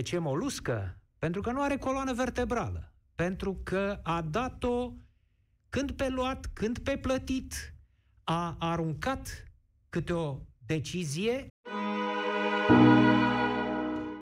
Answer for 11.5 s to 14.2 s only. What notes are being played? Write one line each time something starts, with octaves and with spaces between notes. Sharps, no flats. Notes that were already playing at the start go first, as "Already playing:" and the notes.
G#3 D#4 B4
B1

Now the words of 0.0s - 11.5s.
ce moluscă? Pentru că nu are coloană vertebrală. Pentru că a dat-o când pe luat, când pe plătit, a aruncat câte o decizie,